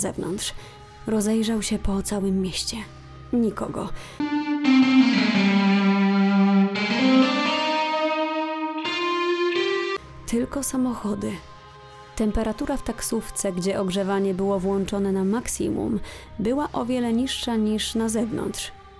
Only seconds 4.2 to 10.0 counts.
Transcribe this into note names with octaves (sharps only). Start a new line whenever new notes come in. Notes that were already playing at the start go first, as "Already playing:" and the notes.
Already playing: D4
C4
C4
A#3
G3
G#3
G3
G#3
A#3
C4
D4
D#4
F4
G4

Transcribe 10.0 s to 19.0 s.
Tylko samochody. Temperatura w taksówce, gdzie ogrzewanie było włączone na maksimum, była o wiele niższa niż na zewnątrz.